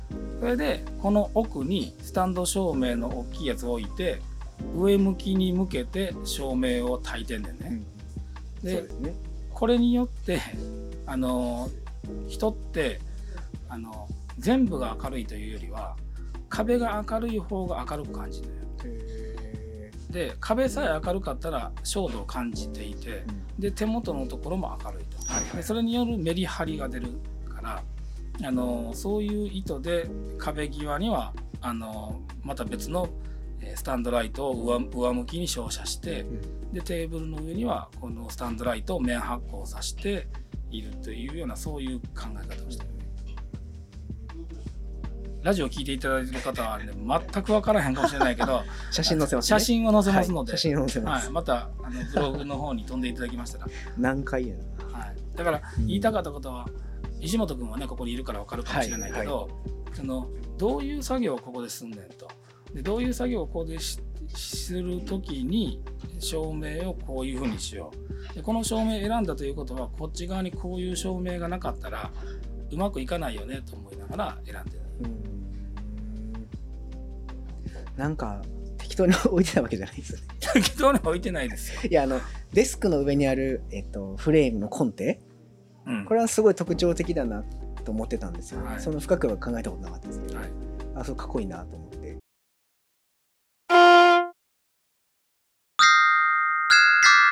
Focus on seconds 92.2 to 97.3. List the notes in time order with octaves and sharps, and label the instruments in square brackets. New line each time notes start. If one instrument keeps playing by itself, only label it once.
[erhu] F4
[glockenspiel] D#6 F6 G6 A#6 C7
F6 F#6 G#6 C7 E7
D6 F6 G6 A6 B6 C7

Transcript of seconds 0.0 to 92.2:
それでこの奥にスタンド照明の大きいやつを置いて上向きに向けて照明を焚いてんねんね、うん。そうでね。これによってあの人ってあの全部が明るいというよりは壁が明るい方が明るく感じるのよ。へで壁さえ明るかったら照度を感じていてーで手元のところも明るいと、はいはい。でそれによるメリハリが出るからあのそういう意図で壁際にはあのまた別のえースタンドライトを上上向きに照射してうん。でテーブルの上にはこのスタンドライトを面発光させているというようなそういう考え方をしてるラジオを聞いていただいている方は、ね、全く分からへんかもしれないけど 写真載せますね。写真を載せますので、はい写真載せます、はい、またあのブログの方に飛んでいただきましたら、何回やな。はい、だからうん。言いたかったことは、石本君はねここにいるから分かるかもしれないけど、そのどういう作業をここですんねんと。でどういう作業をここでしする時に照明をこういうふうにしよう。でこの照明選んだということはこっち側にこういう照明がなかったらうまくいかないよねと思いながら選んでる。うーんなんか適当に置いてたわけじゃないですよね。適当に置いてないですよ、 いやあのデスクの上にある、えっと、フレームのコンテ。うん、これはすごい特徴的だなと思ってたんですよ、はい。その深くは考えたことなかったですけど、はい。あそうかっこいいなと思って。